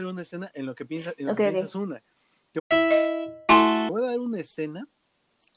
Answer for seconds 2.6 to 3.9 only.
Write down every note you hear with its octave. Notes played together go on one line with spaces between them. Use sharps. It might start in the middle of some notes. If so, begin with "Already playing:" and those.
E4 E5
D#5
A3 E4 F#4 A4 G#5 C6